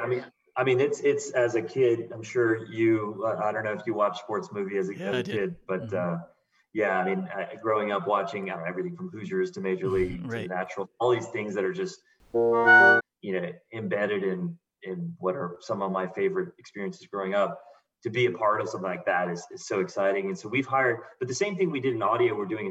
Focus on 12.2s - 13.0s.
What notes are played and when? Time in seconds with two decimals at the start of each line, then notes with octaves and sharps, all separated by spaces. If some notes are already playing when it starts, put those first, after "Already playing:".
12.34 A#2
12.50 A#3
12.64 A#2 F#5
12.80 G3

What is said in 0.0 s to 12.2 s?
I mean, I mean, it's it's as a kid. I'm sure you. Uh, I don't know if you watch sports movie as a, yeah, as a kid, but mm-hmm. Yeah, I mean, I, growing up watching know, everything from Hoosiers to Major League right. to Natural, all these things that are just